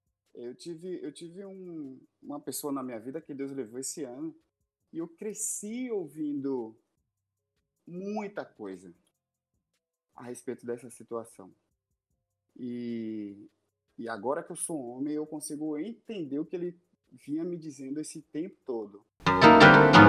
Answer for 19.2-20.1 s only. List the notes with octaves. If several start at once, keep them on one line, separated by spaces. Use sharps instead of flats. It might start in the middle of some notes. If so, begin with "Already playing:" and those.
F#2
A#3 D#4 E4 A4
D3 G3 A#3 C4 A#4 B4
A3
G#2 F3 F#3 B3 C#4 F4